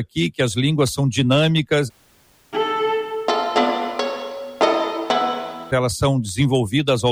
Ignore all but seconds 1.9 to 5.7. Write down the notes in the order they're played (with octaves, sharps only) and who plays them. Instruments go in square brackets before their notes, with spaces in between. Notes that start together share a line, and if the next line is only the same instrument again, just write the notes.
[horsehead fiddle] A4
[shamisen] F4 A4
B3 D4 F4
C#5
E4 A4 D#5
E3 B3 E4